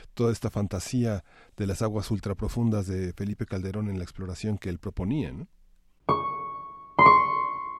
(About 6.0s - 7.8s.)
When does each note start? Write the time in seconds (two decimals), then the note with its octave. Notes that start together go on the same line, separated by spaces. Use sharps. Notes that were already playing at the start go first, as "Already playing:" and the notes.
6.09 C#6
6.99 C6
7.06 C#6